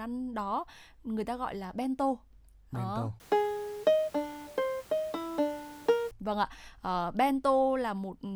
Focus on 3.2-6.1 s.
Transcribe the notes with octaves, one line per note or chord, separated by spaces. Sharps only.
G#4
D#5
D4
C5
D#5
E4
D4
A#4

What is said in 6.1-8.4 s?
Vâng ạ. Ờ, bento là một